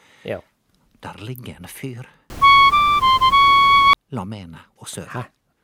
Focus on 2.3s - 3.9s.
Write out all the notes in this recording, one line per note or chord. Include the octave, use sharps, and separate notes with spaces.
C#6
D6
C6
C6
C#6